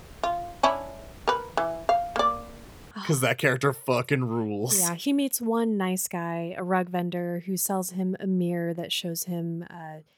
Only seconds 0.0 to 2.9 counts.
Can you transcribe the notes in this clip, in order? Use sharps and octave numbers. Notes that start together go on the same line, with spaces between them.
F4
C#4 D4 E4
A#4 B4
E3
F5
A#3 D5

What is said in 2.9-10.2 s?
Because that character fucking rules. Yeah, he meets one nice guy, a rug vendor, who sells him a mirror that shows him uh,